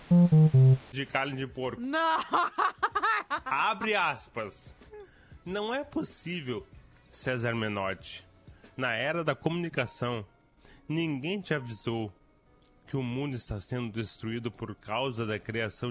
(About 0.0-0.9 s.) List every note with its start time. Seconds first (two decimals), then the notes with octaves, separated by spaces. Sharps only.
0.11 F3
0.32 D#3
0.54 C3